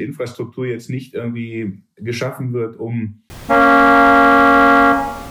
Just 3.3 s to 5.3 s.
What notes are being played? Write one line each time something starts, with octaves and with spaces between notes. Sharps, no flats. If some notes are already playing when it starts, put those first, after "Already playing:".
A#3 C#4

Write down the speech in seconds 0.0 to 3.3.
Infrastruktur jetzt nicht irgendwie geschaffen wird, um